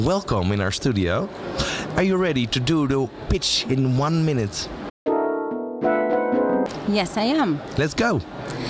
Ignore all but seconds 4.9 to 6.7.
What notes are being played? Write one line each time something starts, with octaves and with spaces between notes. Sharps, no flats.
D4 E4 F#4 A4 A#4 D#5
B3
A3 D4 F4 B4 E5 F#5
D#4 B4 C5 F#5
B3 C#4 D#4 G#4 B4 C5
G3 C4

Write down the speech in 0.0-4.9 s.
Welcome in our studio. Are you ready to do the pitch in one minute?